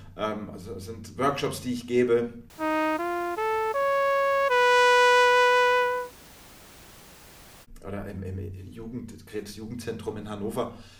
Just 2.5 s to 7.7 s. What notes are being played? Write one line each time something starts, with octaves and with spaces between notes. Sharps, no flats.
D#4
F4
A4
C#5
B4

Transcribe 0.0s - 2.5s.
ähm, also sind Workshops, die ich gebe,